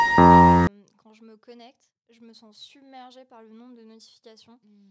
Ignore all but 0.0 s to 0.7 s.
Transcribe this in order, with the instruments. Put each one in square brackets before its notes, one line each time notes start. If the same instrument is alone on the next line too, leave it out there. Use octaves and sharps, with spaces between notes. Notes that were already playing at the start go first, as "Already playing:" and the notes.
Already playing: [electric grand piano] A#5
F2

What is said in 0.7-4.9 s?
quand je me connecte, je me sens submergée par le nombre de notifications